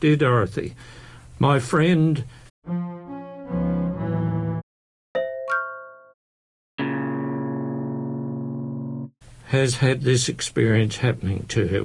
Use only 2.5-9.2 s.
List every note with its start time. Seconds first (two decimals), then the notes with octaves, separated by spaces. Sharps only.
2.66 F3
3.07 C#4
3.47 C#2 D#3 F3 B3 C#4
3.95 D#2 A2 E3 F#3
5.15 C5 E5
5.48 C#6 F6 G6
6.79 A#2 C#3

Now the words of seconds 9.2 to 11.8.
has had this experience happening to her.